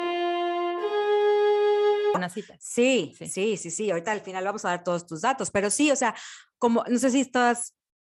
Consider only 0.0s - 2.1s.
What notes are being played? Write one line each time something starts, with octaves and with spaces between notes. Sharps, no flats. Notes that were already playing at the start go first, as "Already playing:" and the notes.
Already playing: F4
G#4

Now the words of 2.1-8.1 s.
una cita. Sí, sí, sí, sí, sí, Ahorita al final vamos a dar todos tus datos, pero sí, o sea, como, no sé si estás,